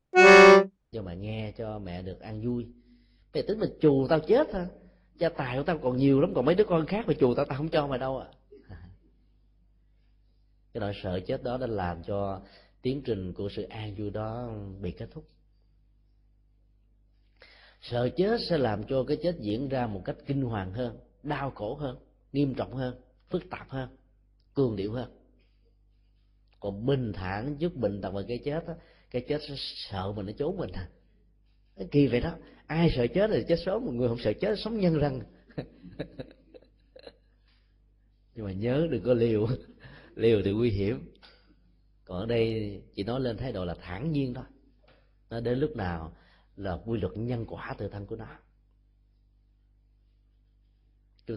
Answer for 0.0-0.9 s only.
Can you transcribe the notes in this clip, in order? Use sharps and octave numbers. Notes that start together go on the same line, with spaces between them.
F#3 G3 F#4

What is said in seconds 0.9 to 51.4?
cho mẹ nghe cho mẹ được an vui. Mày tính mình chù tao chết hả? Gia tài của tao còn nhiều lắm, còn mấy đứa con khác mà chù tao tao không cho mày đâu ạ à. cái nỗi sợ chết đó đã làm cho tiến trình của sự an vui đó bị kết thúc sợ chết sẽ làm cho cái chết diễn ra một cách kinh hoàng hơn, đau khổ hơn, nghiêm trọng hơn, phức tạp hơn, cường điệu hơn. Còn bình thản trước bình tật về cái chết á, cái chết sẽ sợ mình nó trốn mình à. Kỳ vậy đó, ai sợ chết thì chết sớm, một người không sợ chết sống nhân răng. Nhưng mà nhớ đừng có liều liều thì nguy hiểm. Còn ở đây chỉ nói lên thái độ là thản nhiên thôi. Nó đến lúc nào là quy luật nhân quả tự thân của nó. Chúng